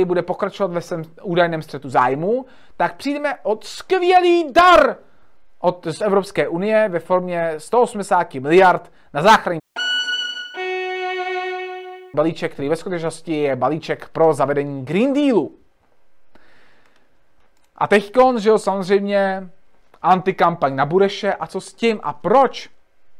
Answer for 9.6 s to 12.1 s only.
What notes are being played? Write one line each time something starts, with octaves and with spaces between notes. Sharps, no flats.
F#6
F#4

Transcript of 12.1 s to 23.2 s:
balíček, který ve skutečnosti je balíček pro zavedení Green Dealu. A teďkon, že jo, samozřejmě antikampaň na Bureše a co s tím a proč?